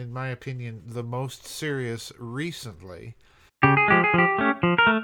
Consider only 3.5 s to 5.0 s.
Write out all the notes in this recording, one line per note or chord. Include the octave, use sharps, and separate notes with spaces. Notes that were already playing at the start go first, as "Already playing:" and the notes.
C#3 G4
G#4
F3 G#3 G4
G#4
F3 G4
A3 C#4
F3
A#4
A3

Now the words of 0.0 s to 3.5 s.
in my opinion, the most serious recently,